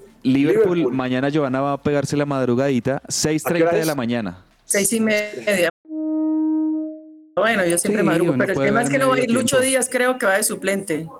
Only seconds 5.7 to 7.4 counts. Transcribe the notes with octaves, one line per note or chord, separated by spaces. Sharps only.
D#4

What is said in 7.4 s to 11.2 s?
Bueno, yo siempre Sí, madrugo, pero el tema es que no va a ir Lucho tiempo. Díaz, creo que va de suplente.